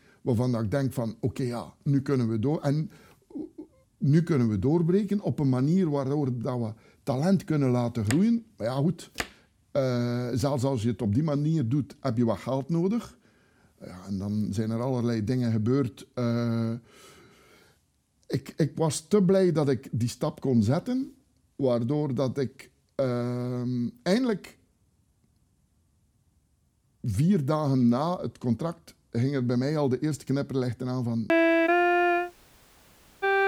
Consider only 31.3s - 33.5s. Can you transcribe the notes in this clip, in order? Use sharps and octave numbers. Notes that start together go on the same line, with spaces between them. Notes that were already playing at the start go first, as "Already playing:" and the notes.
Already playing: E4
F4
G4